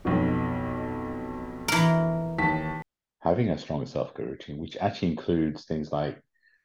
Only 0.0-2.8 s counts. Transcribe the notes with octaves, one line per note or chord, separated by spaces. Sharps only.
B1 F2 B2
E3 A#4
D#2 A5 B6